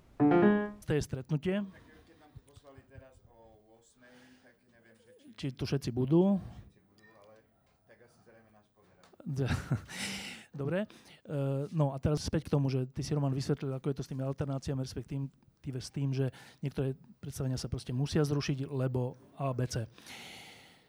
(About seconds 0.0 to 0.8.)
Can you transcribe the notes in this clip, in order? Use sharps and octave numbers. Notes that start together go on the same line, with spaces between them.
D3
F3
G#3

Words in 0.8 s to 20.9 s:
je stretnutie. Tak keď nám to poslali teraz o 8, tak neviem, že či Či tu všetci budú. všetci budú, ale tak asi zrejme nás pozerajú. Dobre. Eh, No a teraz späť k tomu, že ty si Roman vysvetlil, ako je to s tými alternáciami, respektíve s tým, že niektoré predstavenia sa proste musia zrušiť, lebo ABC.